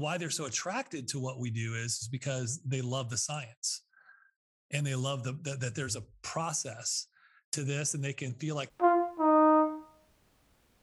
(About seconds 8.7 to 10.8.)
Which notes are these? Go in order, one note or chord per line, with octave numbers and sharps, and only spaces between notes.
F4
D#4